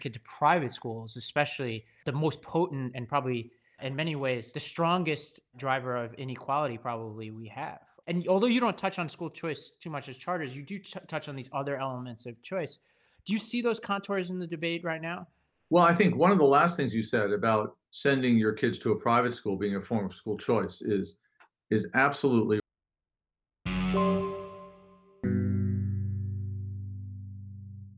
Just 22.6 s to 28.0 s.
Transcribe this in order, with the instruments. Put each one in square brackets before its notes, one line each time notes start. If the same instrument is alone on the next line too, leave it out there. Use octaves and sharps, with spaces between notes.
[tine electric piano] G1 [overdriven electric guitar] F#2
[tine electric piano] G4 D5 C6
[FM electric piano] G2 B2